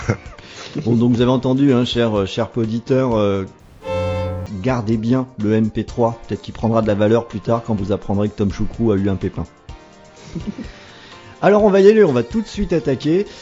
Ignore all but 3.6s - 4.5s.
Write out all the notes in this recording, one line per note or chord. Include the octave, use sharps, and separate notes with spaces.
F#2 D3 A4 C5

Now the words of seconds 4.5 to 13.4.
gardez bien le MP3. Peut-être qu'il prendra de la valeur plus tard quand vous apprendrez que Tom Choucrou a eu un pépin. Alors on va y aller, on va tout de suite attaquer